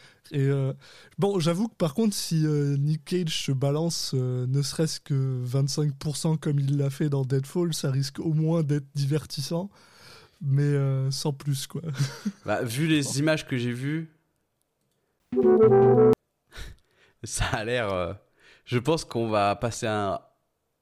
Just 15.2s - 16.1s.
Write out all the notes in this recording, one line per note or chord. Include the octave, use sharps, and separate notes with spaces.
B3 G4
A3 F#4
B2 B3 A4
G4
B2 B3
A4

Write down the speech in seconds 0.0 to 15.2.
Et euh, bon, j'avoue que par contre, si euh, Nick Cage se balance euh, ne serait-ce que 25% comme il l'a fait dans Deadfall, ça risque au moins d'être divertissant, mais sans plus quoi. Bah, vu les images que j'ai vues,